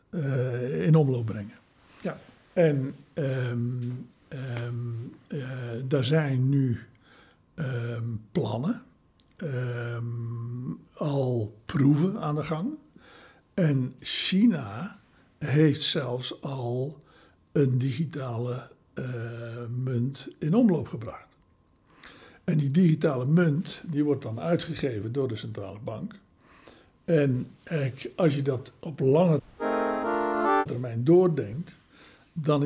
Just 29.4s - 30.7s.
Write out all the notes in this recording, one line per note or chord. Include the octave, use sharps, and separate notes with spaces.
A3 C4 D#4 G#4 A#4
A3 D4 F4 A#4
D4 G4 A4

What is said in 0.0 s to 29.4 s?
eh, in omloop brengen. Ja. En ehm, ehm, eh, daar zijn nu plannen, al proeven aan de gang. En China heeft zelfs al een digitale munt in omloop gebracht. En die digitale munt die wordt dan uitgegeven door de centrale bank. En als je dat op lange